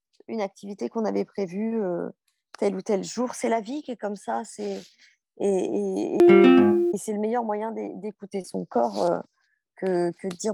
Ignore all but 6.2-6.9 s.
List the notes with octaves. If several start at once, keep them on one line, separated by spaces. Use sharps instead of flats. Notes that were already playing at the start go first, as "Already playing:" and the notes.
Already playing: F4
G3
C4
G#2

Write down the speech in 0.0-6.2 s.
une activité qu'on avait prévue euh, tel ou tel jour. C'est la vie qui est comme ça. C'est et,